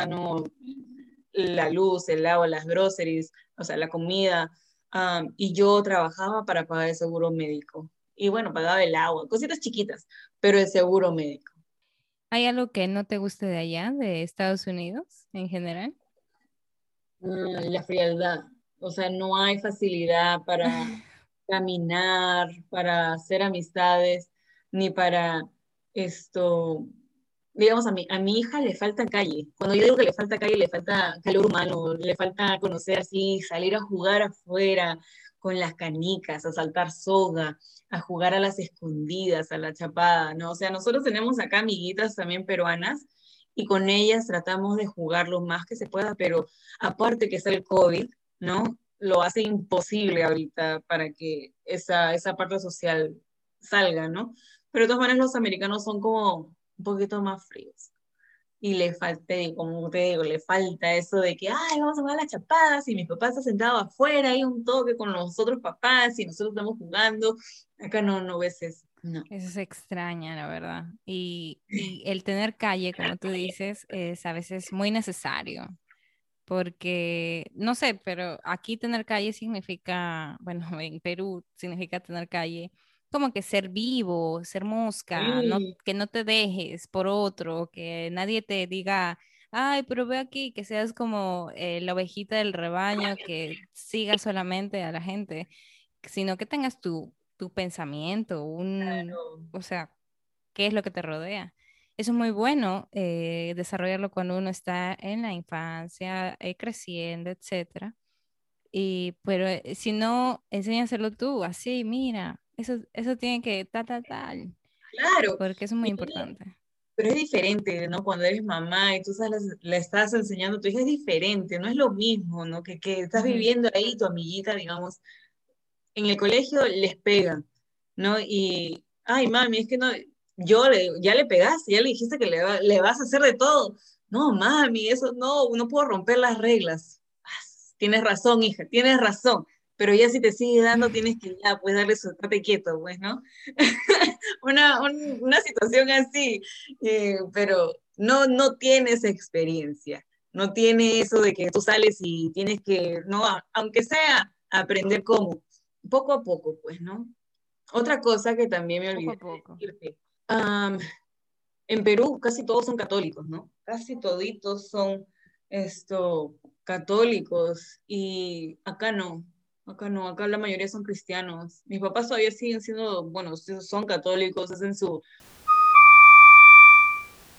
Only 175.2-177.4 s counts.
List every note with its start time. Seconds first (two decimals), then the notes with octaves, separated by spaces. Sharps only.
175.48 D#6
175.74 D6